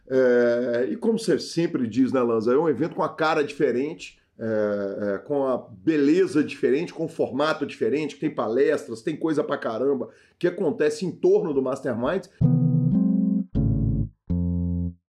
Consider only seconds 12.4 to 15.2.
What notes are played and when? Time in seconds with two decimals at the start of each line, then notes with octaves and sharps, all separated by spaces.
12.41 C3 D#3 E3 B3
12.91 F#3 G#3 C4
13.55 G#1 A2 C#3
14.30 F2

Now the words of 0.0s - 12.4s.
É, e como você sempre diz, né, Lanza, é um evento com a cara diferente é, é, com a beleza diferente, com formato diferente, tem palestras, tem coisa pra caramba que acontece em torno do Masterminds.